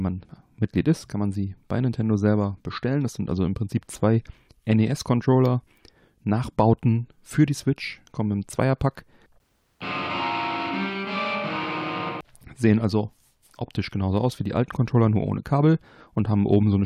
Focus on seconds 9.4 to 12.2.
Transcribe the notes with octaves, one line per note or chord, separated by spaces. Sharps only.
F2 D3 F3 F#3
C#4 E4 F4 A#5
G3
G#3 A3 D5
D#3 F3 F#3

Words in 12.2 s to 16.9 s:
sehen also optisch genauso aus wie die alten Controller, nur ohne Kabel und haben oben so eine